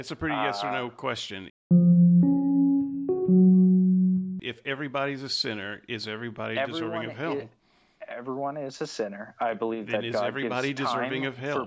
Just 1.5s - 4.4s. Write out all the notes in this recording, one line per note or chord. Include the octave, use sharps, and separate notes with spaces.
F3
C#4
F#4
F#3